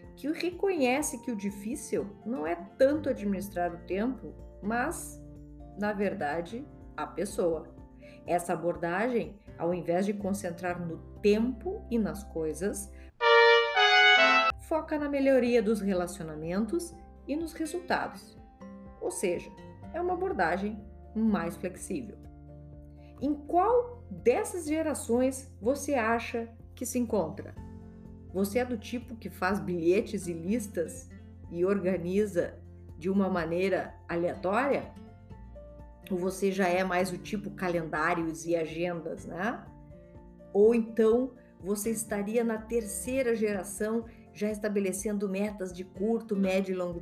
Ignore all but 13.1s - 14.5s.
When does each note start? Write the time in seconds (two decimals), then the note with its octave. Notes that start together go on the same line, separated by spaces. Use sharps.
13.21 A#4 D5
13.75 G#4 F#5
14.17 A3 C4 E5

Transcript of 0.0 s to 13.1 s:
que reconhece que o difícil não é tanto administrar o tempo, mas, na verdade, a pessoa. Essa abordagem, ao invés de concentrar no tempo e nas coisas,